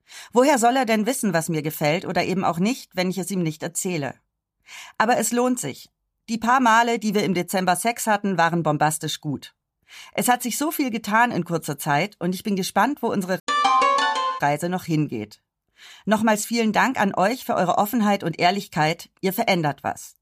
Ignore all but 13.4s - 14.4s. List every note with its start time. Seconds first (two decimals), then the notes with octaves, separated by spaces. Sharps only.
13.48 D5
13.64 G5 C6 D#6
13.81 C#5
13.98 F#5 A5
14.15 C5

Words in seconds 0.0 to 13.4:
Woher soll er denn wissen, was mir gefällt oder eben auch nicht, wenn ich es ihm nicht erzähle? Aber es lohnt sich, die paar Male, die wir im Dezember Sex hatten, waren bombastisch gut. Es hat sich so viel getan in kurzer Zeit und ich bin gespannt, wo unsere